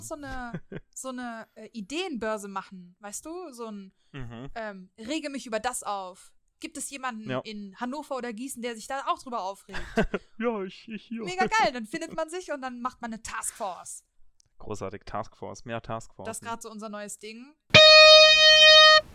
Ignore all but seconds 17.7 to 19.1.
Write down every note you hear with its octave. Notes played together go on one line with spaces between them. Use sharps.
D#5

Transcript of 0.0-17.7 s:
auch so eine, so eine äh, Ideenbörse machen, weißt du? So ein Mhm. ähm, Rege mich über das auf. Gibt es jemanden Ja. in Hannover oder Gießen, der sich da auch drüber aufregt? Ja, ich, ich hier. Mega geil, dann findet man sich und dann macht man eine Taskforce. Großartig. Taskforce, mehr Taskforce. Das ist gerade so unser neues Ding.